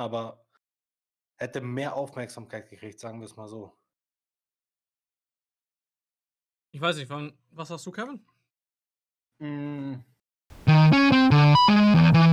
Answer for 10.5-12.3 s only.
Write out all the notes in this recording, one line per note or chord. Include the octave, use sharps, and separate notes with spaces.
D#3
C#4
C4
D3
B5
G#3
E2
E3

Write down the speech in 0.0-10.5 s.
Aber hätte mehr Aufmerksamkeit gekriegt, sagen wir es mal so. Ich weiß nicht, wann, was hast du, Kevin? Mm,